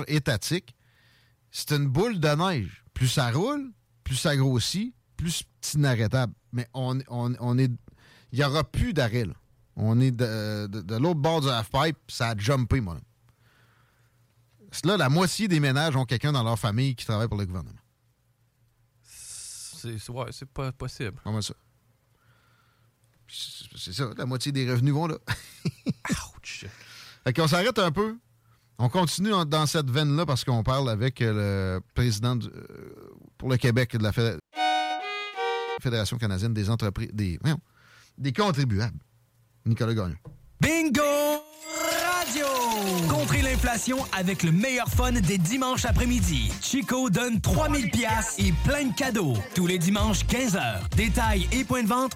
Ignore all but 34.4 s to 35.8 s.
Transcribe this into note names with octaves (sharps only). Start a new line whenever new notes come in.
D#4 F#5
G#4
G4 A#4